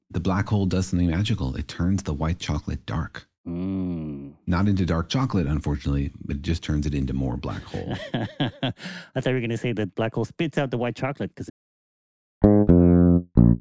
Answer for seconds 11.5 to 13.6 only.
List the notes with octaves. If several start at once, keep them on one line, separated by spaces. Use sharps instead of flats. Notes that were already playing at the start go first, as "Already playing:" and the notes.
G#2
F2
A#1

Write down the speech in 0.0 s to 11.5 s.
The black hole does something magical. It turns the white chocolate dark. Mm. Not into dark chocolate, unfortunately, but it just turns it into more black hole. I thought you were going to say that black hole spits out the white chocolate because